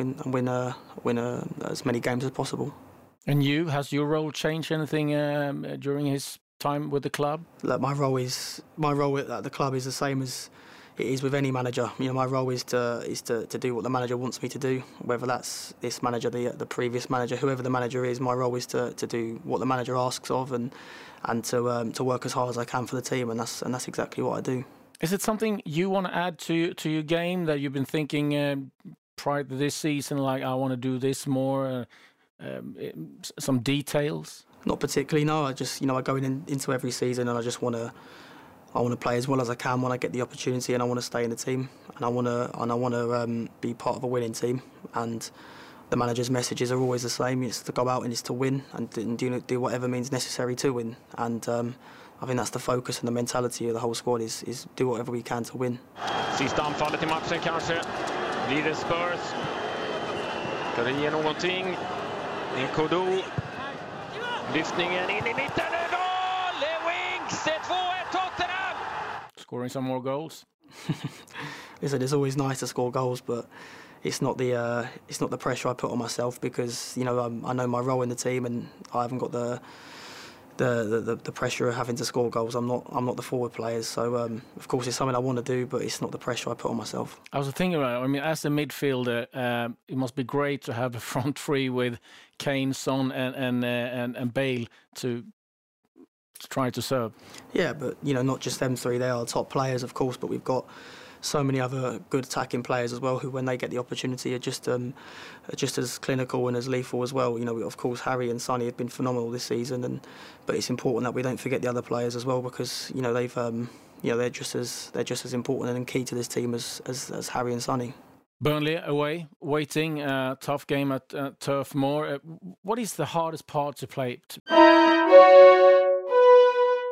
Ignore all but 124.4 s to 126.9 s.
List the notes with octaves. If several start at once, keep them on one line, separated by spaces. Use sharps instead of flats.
E4 D#5 A#5 G6
F#4 C#5
B4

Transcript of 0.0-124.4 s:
win and win uh, win uh, as many games as possible. And you, has your role changed anything um, during his time with the club? Look, my role is my role at the club is the same as it is with any manager. You know, my role is to is to, to do what the manager wants me to do, whether that's this manager, the the previous manager, whoever the manager is. My role is to, to do what the manager asks of and and to um, to work as hard as I can for the team, and that's and that's exactly what I do. Is it something you want to add to to your game that you've been thinking uh, prior to this season? Like, I want to do this more. Uh, um, some details. Not particularly. No, I just you know I go in, into every season and I just want to I want to play as well as I can when I get the opportunity, and I want to stay in the team, and I want to and I want to um, be part of a winning team. And the manager's messages are always the same: it's to go out and it's to win, and do, do whatever means necessary to win. And um, I think that's the focus and the mentality of the whole squad is, is do whatever we can to win. Sista anfallet i matchen kanske. Blir det Spurs? Ska det ge någonting? Nkodu. Lyftningen in i mitten. Mål! Winks! Det är 2-1 Tottenham! Scoring some more goals? Listen, it's always nice to score goals, but it's not the uh, it's not the pressure I put on myself because you know I'm, i know my role in the team and I haven't got the the, the, the pressure of having to score goals. I'm not I'm not the forward players, so um, of course it's something I want to do, but it's not the pressure I put on myself. I was thinking about. It. I mean, as a midfielder, um, it must be great to have a front three with Kane, Son, and and uh, and, and Bale to try to serve. Yeah, but you know, not just them three. They are top players, of course, but we've got so many other good attacking players as well who, when they get the opportunity, are just um, are just as clinical and as lethal as well. You know, of course, Harry and Sonny have been phenomenal this season, and but it's important that we don't forget the other players as well because you know they've um, you know they're just as they're just as important and key to this team as as, as Harry and Sonny. Burnley away, waiting, uh, tough game at uh, Turf Moor. Uh, what is the hardest part to play